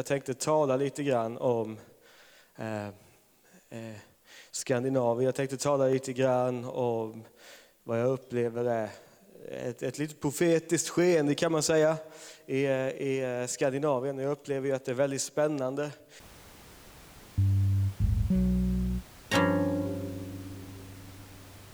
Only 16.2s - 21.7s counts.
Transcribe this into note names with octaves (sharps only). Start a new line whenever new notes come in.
G2
D1 G1
B1 F#3
G2 F3 C#4 C#5 A#5